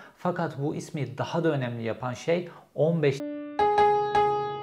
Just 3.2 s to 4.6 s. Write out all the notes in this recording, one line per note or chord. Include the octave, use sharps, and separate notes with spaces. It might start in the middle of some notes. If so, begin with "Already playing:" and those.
Already playing: D4
G#4
G#4
G#4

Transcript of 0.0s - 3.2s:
Fakat bu ismi daha da önemli yapan şey 15